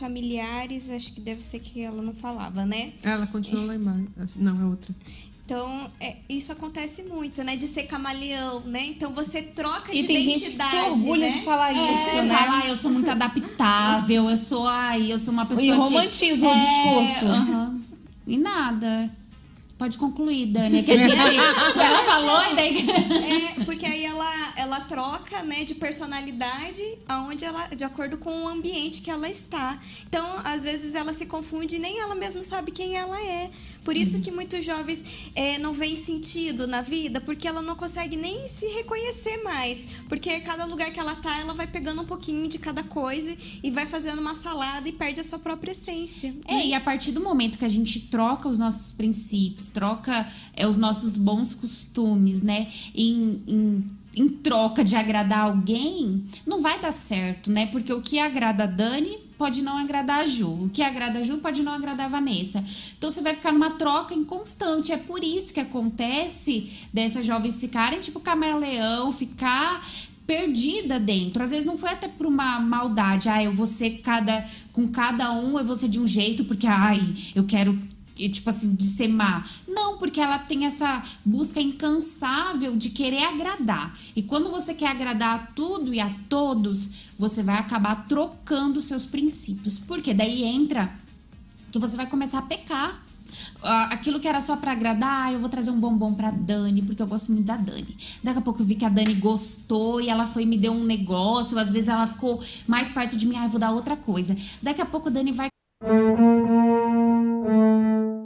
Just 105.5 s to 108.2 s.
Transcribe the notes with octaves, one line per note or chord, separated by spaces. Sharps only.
A3
A#3
A#3
A3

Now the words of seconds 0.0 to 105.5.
familiares, acho que deve ser que ela não falava, né? Ela continua lá embaixo. Não, é outra. Então, é, isso acontece muito, né? De ser camaleão, né? Então você troca E de tem gente que identidade. se orgulha né? de falar isso, É, né? fala, "Ah, eu sou muito adaptável, eu sou, ai, eu sou uma pessoa E que... romantiza o discurso. aham. E nada. Pode concluir, Dani, que a gente... ela falou e daí... É, porque aí ela, ela troca, né, de personalidade aonde ela, de acordo com o ambiente que ela está. Então, às vezes ela se confunde e nem ela mesma sabe quem ela é. Por isso que muitos jovens é, não veem sentido na vida, porque ela não consegue nem se reconhecer mais. Porque cada lugar que ela tá, ela vai pegando um pouquinho de cada coisa e vai fazendo uma salada e perde a sua própria essência. É, e a partir do momento que a gente troca os nossos princípios, troca é, os nossos bons costumes, né, em, em, em troca de agradar alguém, não vai dar certo, né? Porque o que agrada a Dani pode não agradar a Ju. O que agrada a Ju pode não agradar a Vanessa. Então você vai ficar numa troca inconstante. É por isso que acontece dessas jovens ficarem tipo camaleão, ficar perdida dentro. Às vezes não foi até por uma maldade. Ah, eu vou ser cada. Com cada um eu vou ser de um jeito, porque, ai, eu quero. E, Tipo assim, de ser má. Não, porque ela tem essa busca incansável de querer agradar. E quando você quer agradar a tudo e a todos, você vai acabar trocando seus princípios. Porque daí entra que você vai começar a pecar. Aquilo que era só pra agradar, eu vou trazer um bombom pra Dani, porque eu gosto muito da Dani. Daqui a pouco eu vi que a Dani gostou e ela foi me deu um negócio, às vezes ela ficou mais perto de mim, ah, eu vou dar outra coisa. Daqui a pouco a Dani vai